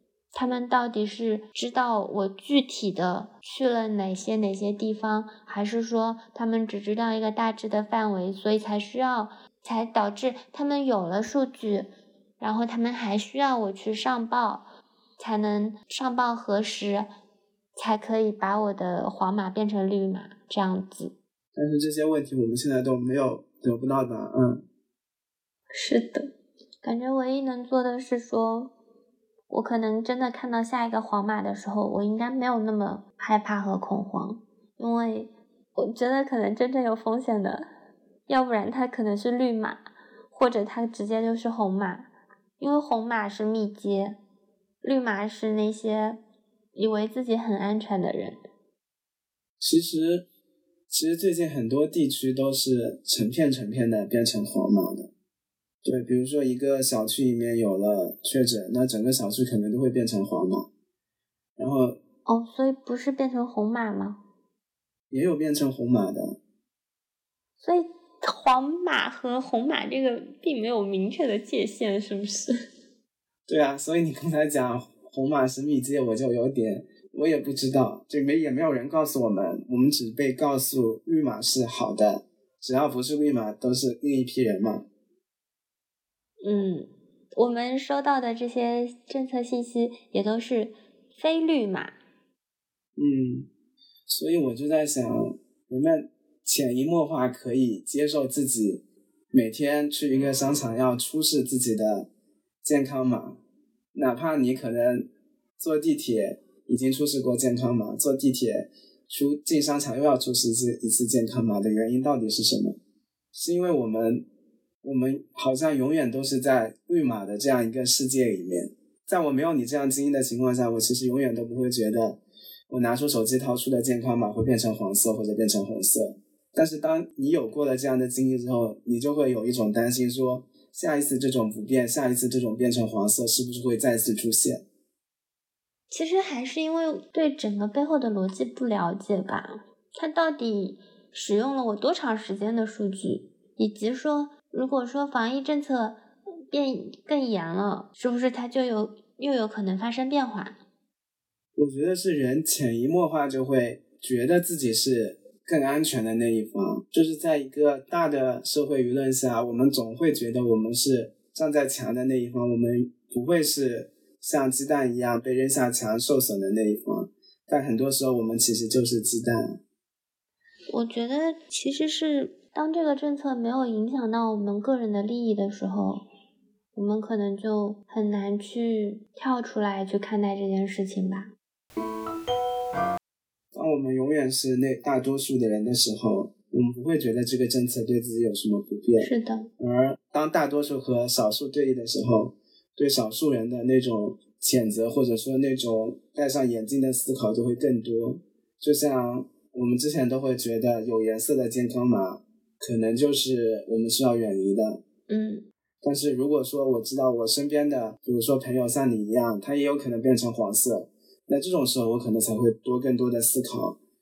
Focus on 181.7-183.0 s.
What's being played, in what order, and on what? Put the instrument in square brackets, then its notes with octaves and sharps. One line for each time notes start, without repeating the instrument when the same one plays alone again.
[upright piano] A3 [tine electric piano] E4
[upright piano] E6
[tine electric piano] B4 F#5 [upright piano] G7
[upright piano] F#1 F4 D6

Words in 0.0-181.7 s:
他们到底是知道我具体的去了哪些哪些地方，还是说他们只知道一个大致的范围，所以才需要，才导致他们有了数据，然后他们还需要我去上报，才能上报核实，才可以把我的黄码变成绿码这样子。但是这些问题我们现在都没有得不到答案。是的。感觉唯一能做的是说，我可能真的看到下一个黄马的时候，我应该没有那么害怕和恐慌，因为我觉得可能真正有风险的，要不然它可能是绿马，或者它直接就是红马，因为红马是密接，绿马是那些以为自己很安全的人。其实，其实最近很多地区都是成片成片的变成黄码的。对，比如说一个小区里面有了确诊，那整个小区可能都会变成黄码，然后哦，所以不是变成红码吗？也有变成红码的，所以黄码和红码这个并没有明确的界限，是不是？对啊，所以你刚才讲红码是密接，我就有点我也不知道，就没也没有人告诉我们，我们只被告诉绿码是好的，只要不是绿码都是另一批人嘛。嗯，我们收到的这些政策信息也都是非绿码。嗯，所以我就在想，人们潜移默化可以接受自己每天去一个商场要出示自己的健康码，哪怕你可能坐地铁已经出示过健康码，坐地铁出进商场又要出示一次一次健康码的原因到底是什么？是因为我们。我们好像永远都是在绿码的这样一个世界里面，在我没有你这样经历的情况下，我其实永远都不会觉得我拿出手机掏出的健康码会变成黄色或者变成红色。但是当你有过了这样的经历之后，你就会有一种担心，说下一次这种不变，下一次这种变成黄色是不是会再次出现？其实还是因为对整个背后的逻辑不了解吧？它到底使用了我多长时间的数据，以及说。如果说防疫政策变更严了，是不是它就有又有可能发生变化？我觉得是人潜移默化就会觉得自己是更安全的那一方。就是在一个大的社会舆论下，我们总会觉得我们是站在强的那一方，我们不会是像鸡蛋一样被扔下墙受损的那一方。但很多时候，我们其实就是鸡蛋。我觉得其实是当这个政策没有影响到我们个人的利益的时候，我们可能就很难去跳出来去看待这件事情吧。